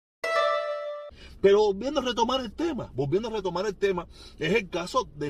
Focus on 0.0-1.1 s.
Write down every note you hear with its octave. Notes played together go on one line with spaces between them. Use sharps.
E5
D5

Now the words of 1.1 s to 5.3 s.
Pero volviendo a retomar el tema, volviendo a retomar el tema, es el caso de